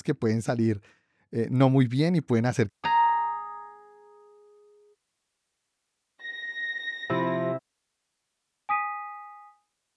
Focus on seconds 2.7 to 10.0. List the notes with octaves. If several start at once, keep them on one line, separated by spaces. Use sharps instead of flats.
G#4 A#5
A#6
C3 F3 E4
G#5 D#6 B6 D#7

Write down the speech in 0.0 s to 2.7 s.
que pueden salir eh, no muy bien y pueden hacer